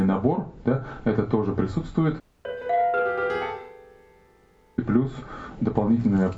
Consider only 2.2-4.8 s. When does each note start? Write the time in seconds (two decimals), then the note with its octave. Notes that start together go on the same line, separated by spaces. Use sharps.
2.45 B4 C#5
2.61 B4
2.69 F5
2.77 A#4
2.94 G#4 B4
3.05 G4
3.17 G4 B4
3.30 G#4
3.42 A4 G5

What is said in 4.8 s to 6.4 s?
и плюс дополнительная